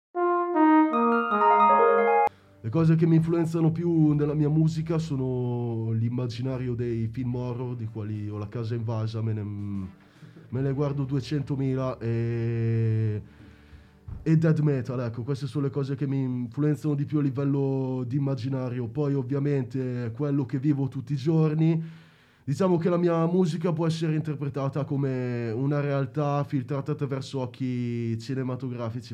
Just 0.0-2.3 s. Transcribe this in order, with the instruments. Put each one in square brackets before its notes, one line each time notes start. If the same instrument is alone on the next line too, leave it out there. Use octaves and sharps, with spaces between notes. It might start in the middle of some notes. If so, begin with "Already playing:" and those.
[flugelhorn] F4
D#4
[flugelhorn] A#3 [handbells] D#6
[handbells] F6
[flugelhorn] G#3 [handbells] D#6
[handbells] A#5
F5
D#6
[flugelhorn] G#3 [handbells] C#5
[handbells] A#4
C#5
F5
G#5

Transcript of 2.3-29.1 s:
Le cose che mi influenzano più nella mia musica sono l'immaginario dei film horror, di quali ho la casa invasa, me ne, me ne guardo 200.000 e, e dead metal, ecco, queste sono le cose che mi influenzano di più a livello di immaginario. Poi ovviamente quello che vivo tutti i giorni. Diciamo che la mia musica può essere interpretata come una realtà filtrata attraverso occhi cinematografici,